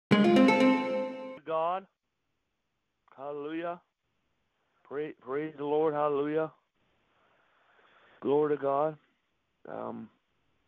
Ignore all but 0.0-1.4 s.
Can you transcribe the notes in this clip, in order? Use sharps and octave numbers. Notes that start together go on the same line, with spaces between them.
G#3
F4
C4
A4
C4